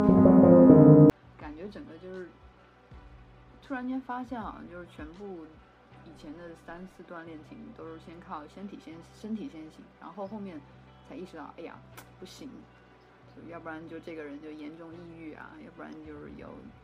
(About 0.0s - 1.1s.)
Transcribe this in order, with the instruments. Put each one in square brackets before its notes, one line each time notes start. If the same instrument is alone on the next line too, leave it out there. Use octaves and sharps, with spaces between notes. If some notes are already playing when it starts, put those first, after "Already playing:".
Already playing: [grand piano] F2 G#3
[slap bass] F#3
[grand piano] F2
[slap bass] F#3
[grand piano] F2 [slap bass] F3
[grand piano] D3 [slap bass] D#3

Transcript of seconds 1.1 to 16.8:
感觉整个就是突然间发现好像就是全部以前的三四段恋情都是先靠身体先身体先行，然后后面才意识到，哎呀不行，就要不然就这个人就严重抑郁啊，要不然就是有